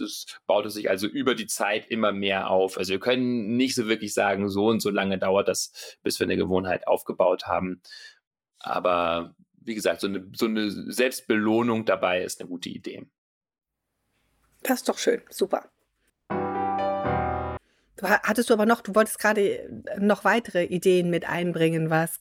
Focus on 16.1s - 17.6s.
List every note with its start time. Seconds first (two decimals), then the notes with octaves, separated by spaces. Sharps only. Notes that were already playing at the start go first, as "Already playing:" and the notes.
16.30 G2 E3 G3 F#4
16.55 G4
16.78 D5
17.04 E2 B2 G3 C4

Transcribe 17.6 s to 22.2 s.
Du, hattest du aber noch, du wolltest gerade äh, noch weitere Ideen mit einbringen, was